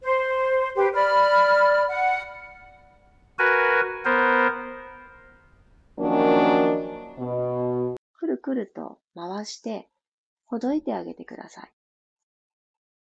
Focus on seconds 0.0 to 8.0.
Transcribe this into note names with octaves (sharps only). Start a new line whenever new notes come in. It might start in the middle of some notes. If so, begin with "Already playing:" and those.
C5
G4 B4 C5
D5 B5 F6
F#5
F#4 A#4 B4 G#5
B3 A#4 C5
D#3 F3 F#3 A#3 C#4 D4
B2